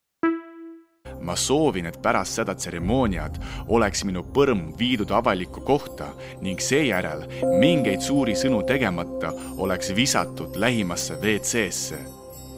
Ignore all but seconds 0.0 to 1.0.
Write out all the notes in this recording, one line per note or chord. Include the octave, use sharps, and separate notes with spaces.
E4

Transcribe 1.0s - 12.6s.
ma soovin, et pärast seda tseremooniat oleks minu põrm viidud avalikku kohta ning seejärel mingeid suuri sõnu tegemata oleks visatud lähimasse WC-sse.